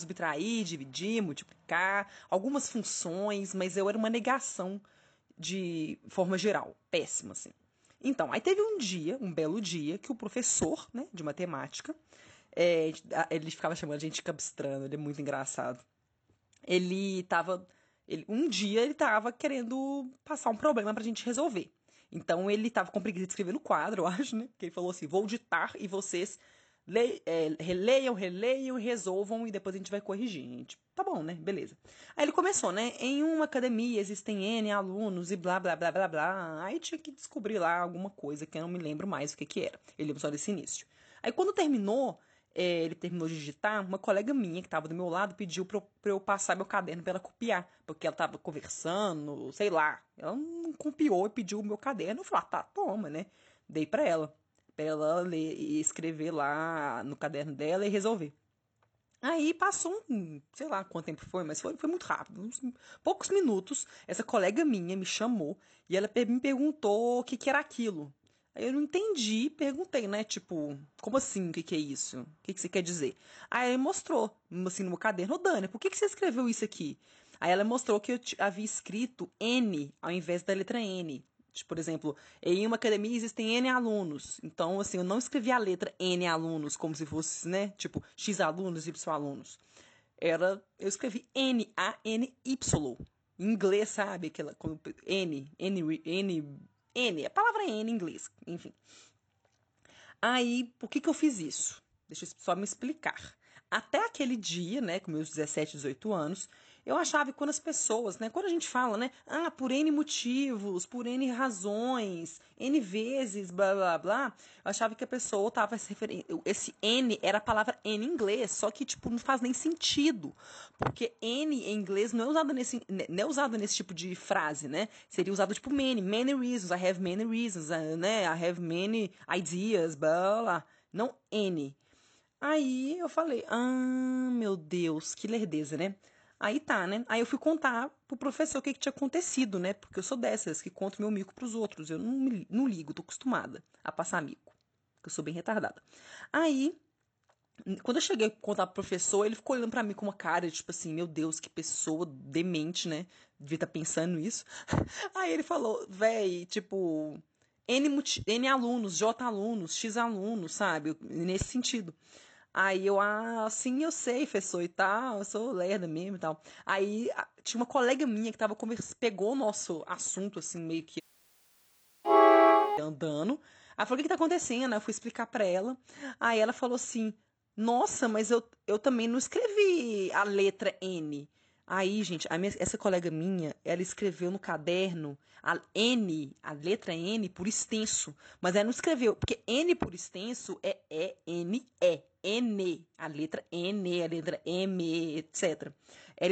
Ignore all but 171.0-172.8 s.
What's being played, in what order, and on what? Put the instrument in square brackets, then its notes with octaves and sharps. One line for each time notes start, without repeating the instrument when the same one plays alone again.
[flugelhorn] E4 [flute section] G4 C#5 C#6 [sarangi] G#4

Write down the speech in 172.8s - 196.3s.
andando. Aí falou, o que que tá acontecendo? Eu fui explicar pra ela. Aí ela falou assim, nossa, mas eu, eu também não escrevi a letra N. Aí, gente, minha, essa colega minha, ela escreveu no caderno a N, a letra N por extenso. Mas ela não escreveu, porque N por extenso é E-N-E. N, a letra N, a letra M, etc. Ela